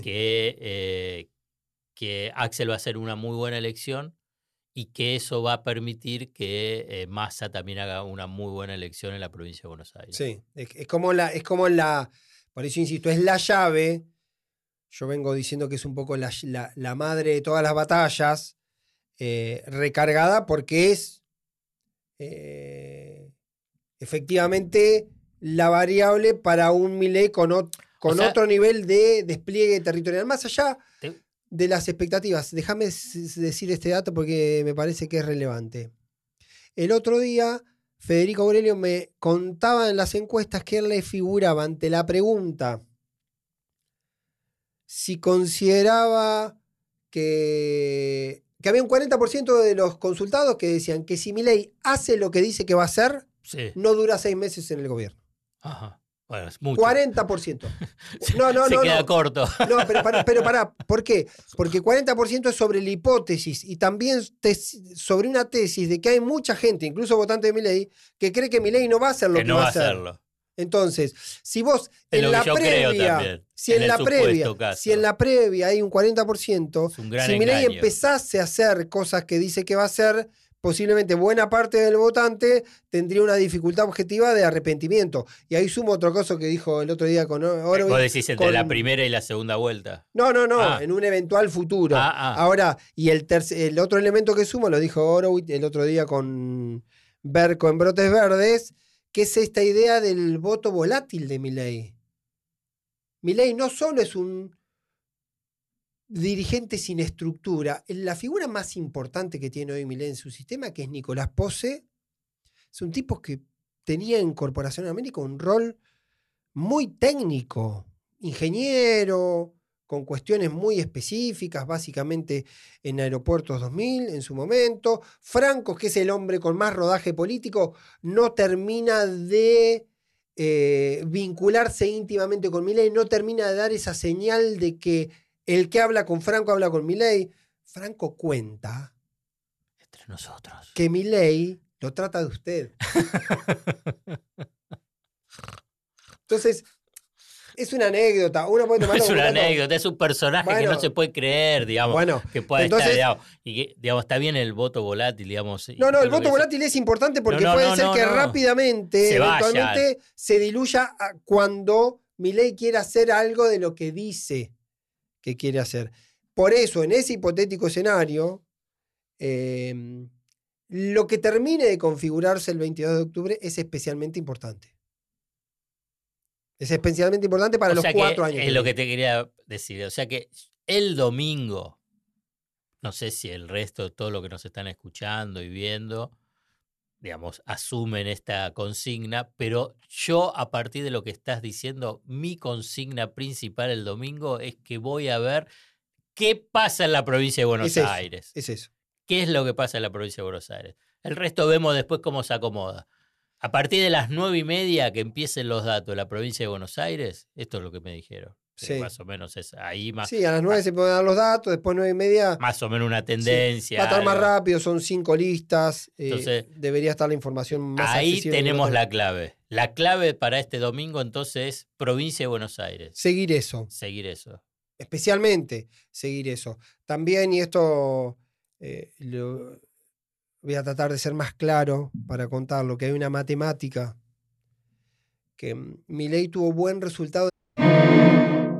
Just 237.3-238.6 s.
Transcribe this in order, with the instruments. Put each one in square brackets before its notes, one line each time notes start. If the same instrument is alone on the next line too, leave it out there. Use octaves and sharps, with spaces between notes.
[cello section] D3 E3 F3 B3 D#4